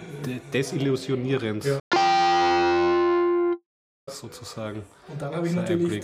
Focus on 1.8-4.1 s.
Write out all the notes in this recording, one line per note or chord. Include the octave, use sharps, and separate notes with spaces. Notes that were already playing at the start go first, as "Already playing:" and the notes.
F4 G5